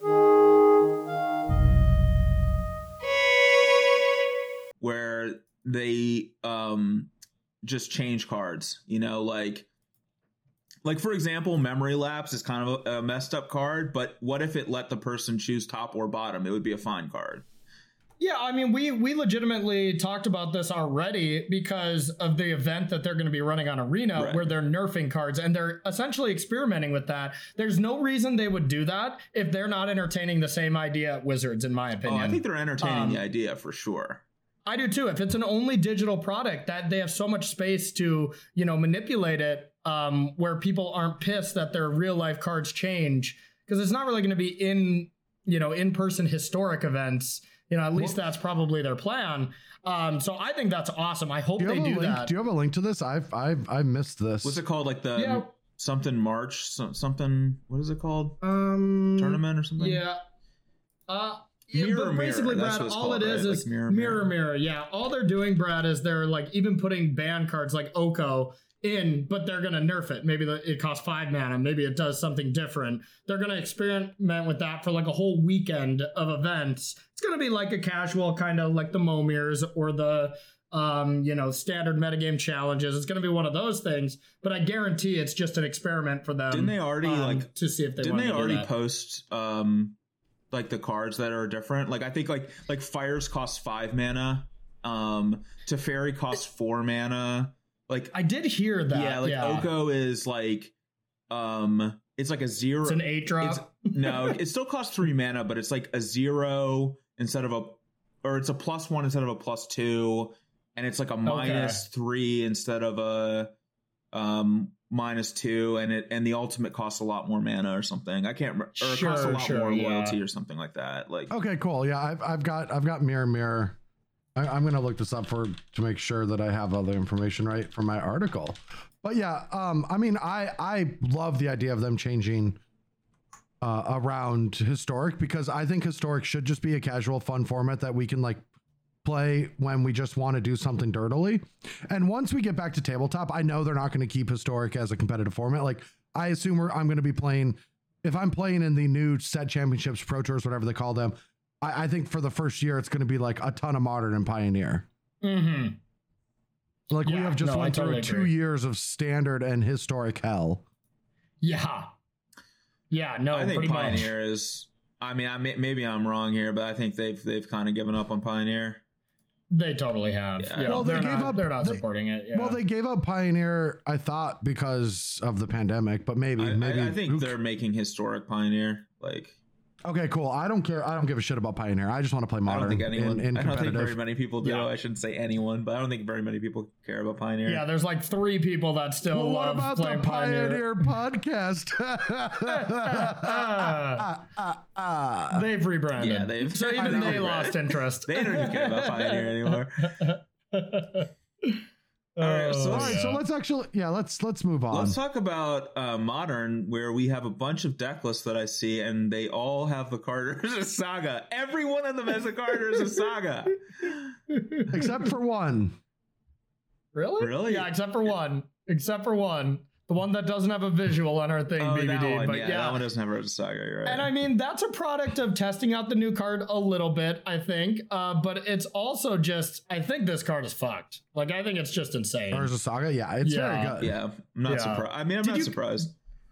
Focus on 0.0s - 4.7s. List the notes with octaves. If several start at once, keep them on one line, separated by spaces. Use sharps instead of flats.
D#3 G#4
D#3 F5
F1 B1 D#5
B4 C#5